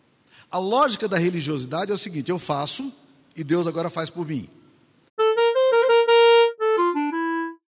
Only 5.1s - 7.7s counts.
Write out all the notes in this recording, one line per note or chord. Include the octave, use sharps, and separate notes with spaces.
A4
A#4
C5
A#4
C5
A#4
A#4
A4
F4
D4
E4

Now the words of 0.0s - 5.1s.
A lógica da religiosidade é o seguinte: eu faço e Deus agora faz por mim.